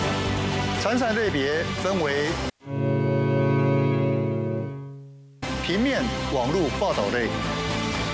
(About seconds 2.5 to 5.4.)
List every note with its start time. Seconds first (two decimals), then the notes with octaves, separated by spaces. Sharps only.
2.65 F#2 A2 C#3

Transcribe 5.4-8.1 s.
平面、网络报道类、